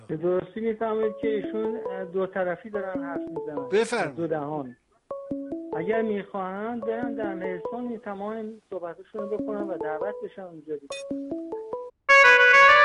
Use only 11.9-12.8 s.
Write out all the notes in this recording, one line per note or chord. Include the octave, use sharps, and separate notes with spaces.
C#5
B4
B4
C#5
D5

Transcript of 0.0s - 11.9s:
به درستی می‌فهمید که ایشون دو طرفی دارن حرف می‌زنن. بفرمایید. دو دهان. اگر می‌خواهند برن در مهرسان تمام صحبتشون رو بکنن و دعوت بشن اونجا